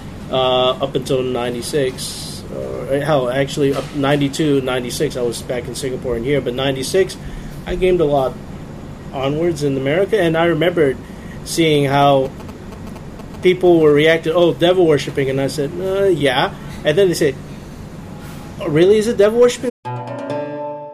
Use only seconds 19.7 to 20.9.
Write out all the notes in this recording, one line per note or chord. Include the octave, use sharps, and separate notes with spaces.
B2
G2
F#2
F#2
D3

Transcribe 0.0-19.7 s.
uh, up until '96. Or hell, actually, up '92, '96, I was back in Singapore and here, but '96, I gamed a lot onwards in America, and I remembered seeing how people were reacting. Oh, devil worshipping, and I said, uh, yeah, and then they said "Oh, really is it devil worshipping?